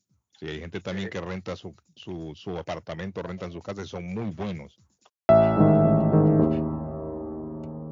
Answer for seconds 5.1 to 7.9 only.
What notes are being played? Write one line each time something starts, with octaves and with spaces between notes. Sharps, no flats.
A1 E5
G#2 D#3
A1
G#2 D#3
D#2